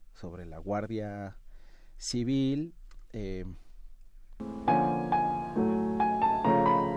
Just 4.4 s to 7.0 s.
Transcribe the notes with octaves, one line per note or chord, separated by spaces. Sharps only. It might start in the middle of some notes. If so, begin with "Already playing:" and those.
Already playing: A2 E3 G#3 C4
D3 F3 A#3 C#4 G#5
G#5
A2 F#3 A3
G#5
A5
C#3 F3 A3 C#4 F4 A#5
B5